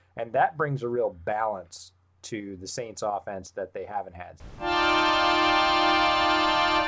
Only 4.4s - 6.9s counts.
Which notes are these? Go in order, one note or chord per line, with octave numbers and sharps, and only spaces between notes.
D#4 F4 D5 F5 G5 A5